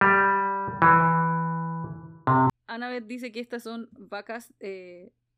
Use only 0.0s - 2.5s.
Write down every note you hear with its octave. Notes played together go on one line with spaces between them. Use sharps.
G3
E3
C3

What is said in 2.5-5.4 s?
Annabeth dice que estas son vacas, eh,